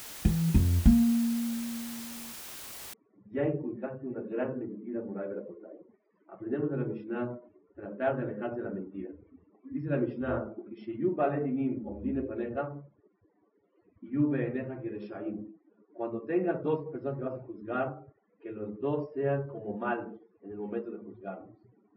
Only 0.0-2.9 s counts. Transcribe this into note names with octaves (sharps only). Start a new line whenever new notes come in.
E3
F2
A#3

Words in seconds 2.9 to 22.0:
ya inculcaste una gran mentira moral la Aprendemos de la Mishnah tratar de alejarse de la mentira. Dice la Mishnah, cuando tengas dos personas que vas a juzgar, que los dos sean como malos en el momento de juzgarlos.